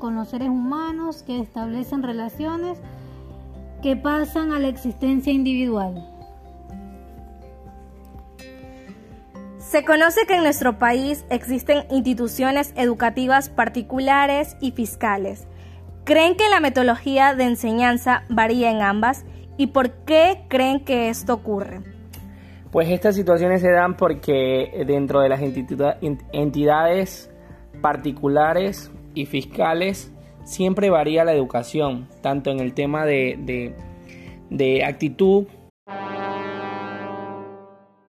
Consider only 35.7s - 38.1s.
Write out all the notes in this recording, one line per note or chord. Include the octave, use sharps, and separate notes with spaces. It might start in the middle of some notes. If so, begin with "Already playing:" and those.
G#2 B2 D3 G3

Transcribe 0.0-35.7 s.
con los seres humanos que establecen relaciones que pasan a la existencia individual. Se conoce que en nuestro país existen instituciones educativas particulares y fiscales ¿Creen que la metodología de enseñanza varía en ambas? ¿Y por qué creen que esto ocurre? Pues estas situaciones se dan porque dentro de las entidades particulares y fiscales siempre varía la educación, tanto en el tema de, de actitud,